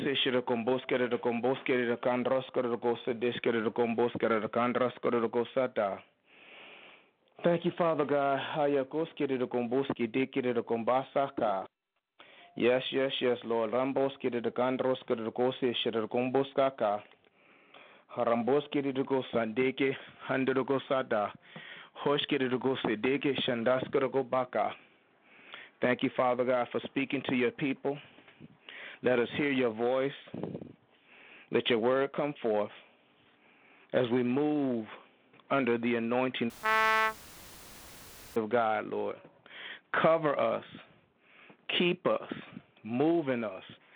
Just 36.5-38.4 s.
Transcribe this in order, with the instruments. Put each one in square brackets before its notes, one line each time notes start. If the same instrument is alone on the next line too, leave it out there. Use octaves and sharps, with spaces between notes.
[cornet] A3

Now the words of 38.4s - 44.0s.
of God, Lord. Cover us, keep us, move in us,